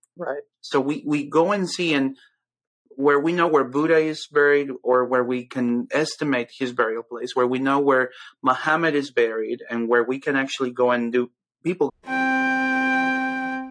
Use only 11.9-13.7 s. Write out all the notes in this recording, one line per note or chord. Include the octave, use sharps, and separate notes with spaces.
C4 G5